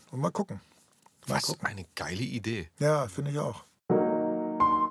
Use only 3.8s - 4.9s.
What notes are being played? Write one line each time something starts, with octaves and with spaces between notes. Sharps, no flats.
D#3 F#3 A#3 D#4
C6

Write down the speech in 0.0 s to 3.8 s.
Und mal gucken. Mal Was gucken. eine geile Idee. Ja, finde ich auch.